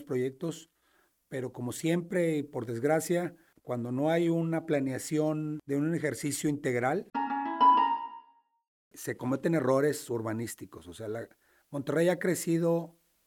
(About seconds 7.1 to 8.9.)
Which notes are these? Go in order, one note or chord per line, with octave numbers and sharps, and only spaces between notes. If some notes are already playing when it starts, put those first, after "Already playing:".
C#4 A#5
C#4
E4
C#4 B5
C#4 A#5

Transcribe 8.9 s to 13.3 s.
se cometen errores urbanísticos. O sea, Monterrey ha crecido,